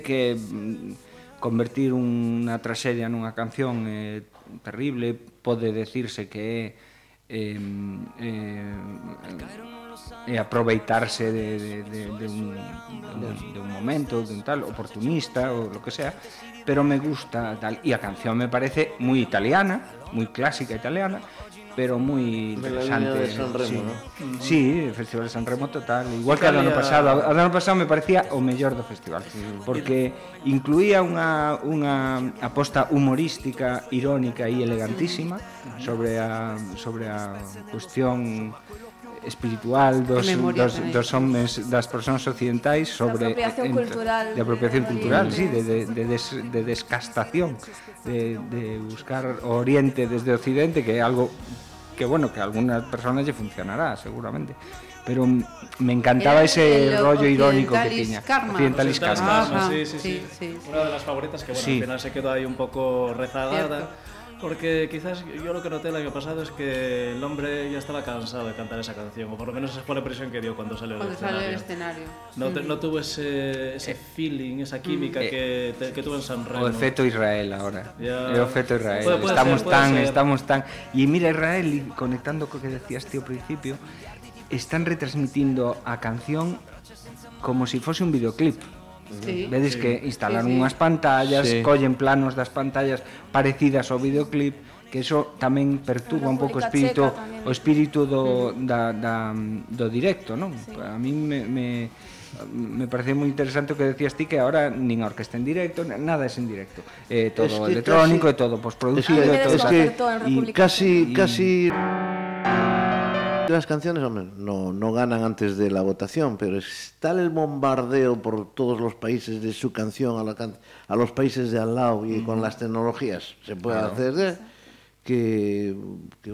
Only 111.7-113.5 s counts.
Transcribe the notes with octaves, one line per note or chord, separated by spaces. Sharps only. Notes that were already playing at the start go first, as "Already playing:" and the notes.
Already playing: G2 D#3 F#3 A5
C2 A#2 F#3 G5
D#5
D5